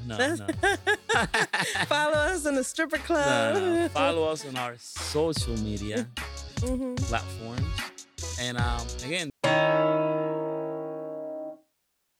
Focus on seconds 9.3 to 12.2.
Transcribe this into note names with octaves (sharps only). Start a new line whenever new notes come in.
D#3 C#4 E4